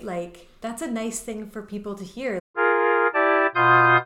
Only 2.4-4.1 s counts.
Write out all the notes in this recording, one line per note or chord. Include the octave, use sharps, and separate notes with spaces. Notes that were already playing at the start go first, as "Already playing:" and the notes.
F4 G#4 A#4
E4 G4 D5 A5
B2 F4 C6 D#6 G6